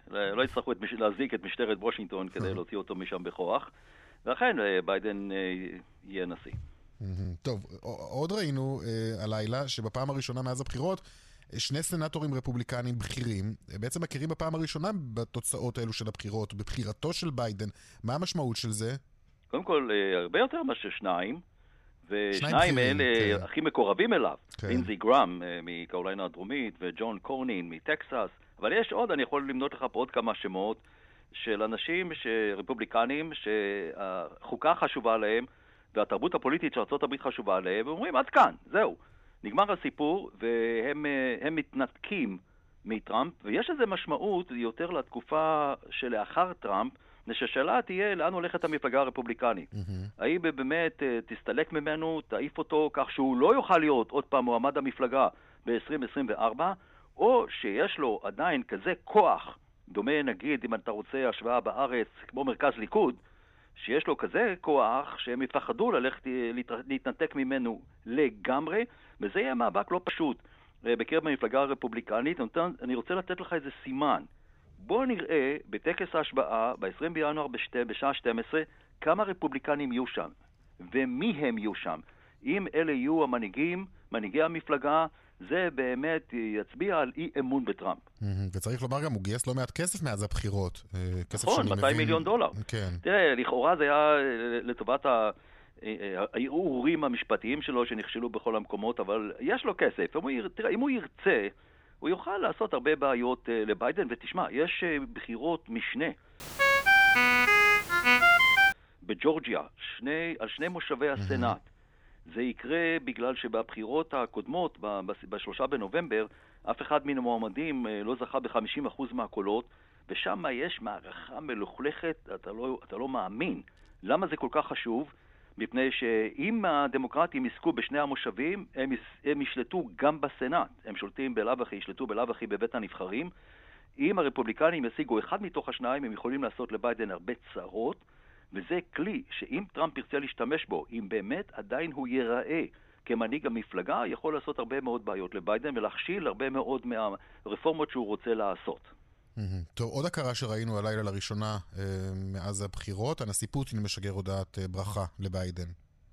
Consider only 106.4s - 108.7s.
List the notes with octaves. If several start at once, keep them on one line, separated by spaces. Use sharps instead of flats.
C#5
G5
B3
G#4
F4
B3
F5
C6
G5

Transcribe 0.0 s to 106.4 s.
לא יצטרכו להזעיק את משטרת וושינגטון כדי להוציא אותו משם בכוח. ולכן ביידן יהיה נשיא. טוב, עוד ראינו הלילה שבפעם הראשונה מאז הבחירות שני סנטורים רפובליקנים בכירים בעצם מכירים בפעם הראשונה בתוצאות האלו של הבחירות, בבחירתו של ביידן. מה המשמעות של זה? קודם כל, הרבה יותר מאשר שניים. ושניים מאלה כן. הכי מקורבים אליו, כן. לינזי גראם מקרוליינה הדרומית וג'ון קורנין מטקסס, אבל יש עוד, אני יכול למנות לך פה עוד כמה שמות של אנשים רפובליקנים שהחוקה חשובה להם והתרבות הפוליטית של ארה"ב חשובה להם, ואומרים עד כאן, זהו. נגמר הסיפור, והם מתנתקים מטראמפ, ויש לזה משמעות יותר לתקופה שלאחר טראמפ, שהשאלה תהיה לאן הולכת המפלגה הרפובליקנית. Mm-hmm. האם באמת אה, תסתלק ממנו, תעיף אותו כך שהוא לא יוכל להיות עוד פעם מועמד המפלגה ב-2024, או שיש לו עדיין כזה כוח, דומה נגיד, אם אתה רוצה השוואה בארץ, כמו מרכז ליכוד, שיש לו כזה כוח שהם יפחדו ללכת להתנתק ממנו לגמרי, וזה יהיה מאבק לא פשוט אה, בקרב המפלגה הרפובליקנית. אני רוצה לתת לך איזה סימן. בואו נראה בטקס ההשבעה ב-20 בינואר בשעה 12 כמה רפובליקנים יהיו שם ומי הם יהיו שם. אם אלה יהיו המנהיגים, מנהיגי המפלגה, זה באמת יצביע על אי אמון בטראמפ. וצריך לומר גם, הוא גייס לא מעט כסף מאז הבחירות. אה, נכון, 200 מבין... מיליון דולר. כן. תראה, לכאורה זה היה אה, לטובת ה... אה, הערעורים המשפטיים שלו שנכשלו בכל המקומות, אבל יש לו כסף. אם הוא, תראה, אם הוא ירצה, הוא יוכל לעשות הרבה בעיות לביידן, ותשמע, יש בחירות משנה